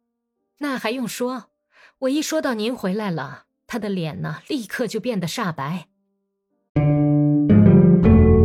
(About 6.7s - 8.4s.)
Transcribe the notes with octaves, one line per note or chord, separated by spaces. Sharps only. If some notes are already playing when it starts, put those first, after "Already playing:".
D3
G#2 F3 G#3
D3 F3 G3
E1 F#2 F#3 A3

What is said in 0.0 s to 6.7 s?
那还用说？我一说到您回来了，他的脸呢，立刻就变得煞白。